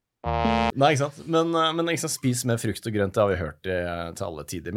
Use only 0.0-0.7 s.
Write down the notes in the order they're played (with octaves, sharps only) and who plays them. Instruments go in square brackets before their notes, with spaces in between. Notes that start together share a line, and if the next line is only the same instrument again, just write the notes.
[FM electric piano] D#2 [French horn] A#2
[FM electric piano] A3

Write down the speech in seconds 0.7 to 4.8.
Nei, ikke sant. Men, eh, men ikke sant, spis mer frukt og grønt, det har vi hørt i, til alle tider.